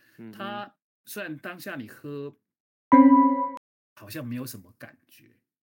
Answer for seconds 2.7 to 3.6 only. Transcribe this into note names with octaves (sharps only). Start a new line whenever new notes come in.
C4 C#4 B5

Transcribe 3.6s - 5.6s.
好像没有什么感觉，